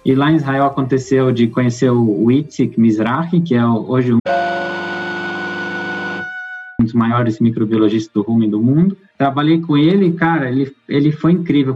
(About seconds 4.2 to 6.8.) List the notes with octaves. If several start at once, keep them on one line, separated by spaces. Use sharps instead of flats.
G2 F3 C#5 F5 F#5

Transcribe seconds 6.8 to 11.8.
dos maiores microbiologistas do rumen do mundo trabalhei com ele, cara, ele, ele foi incrível